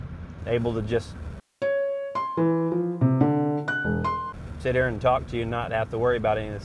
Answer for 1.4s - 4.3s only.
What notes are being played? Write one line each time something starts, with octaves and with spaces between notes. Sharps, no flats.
C#5
C6
E3
F3
C3
D3
F#6
E1
C6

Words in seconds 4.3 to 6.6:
sit here and talk to you and not have to worry about any of this